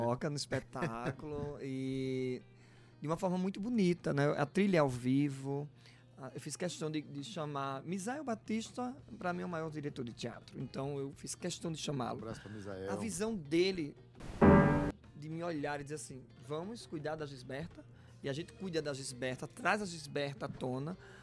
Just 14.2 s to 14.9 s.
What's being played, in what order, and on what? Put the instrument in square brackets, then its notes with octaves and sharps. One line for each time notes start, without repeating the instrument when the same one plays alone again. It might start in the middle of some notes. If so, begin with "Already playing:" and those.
[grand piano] E2 D3 G3